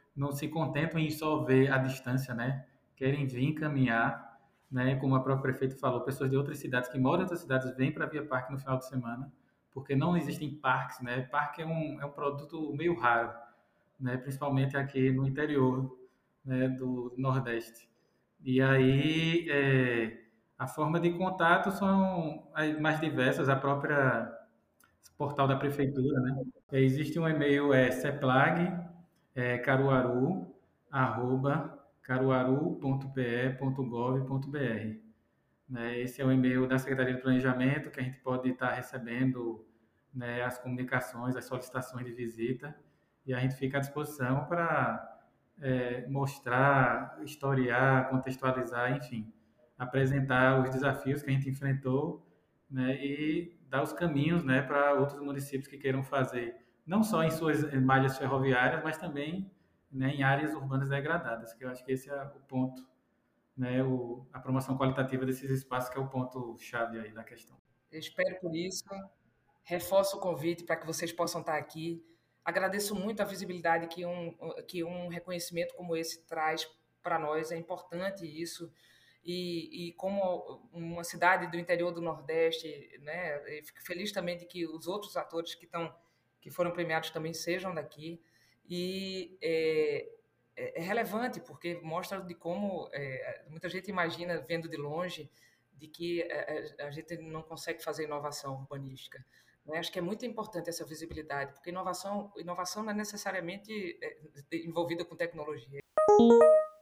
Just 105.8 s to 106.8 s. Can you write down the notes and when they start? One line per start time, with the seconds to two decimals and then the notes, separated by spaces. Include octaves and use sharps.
105.98 D#5
106.08 G#4
106.19 A#3
106.30 A#4
106.41 D#5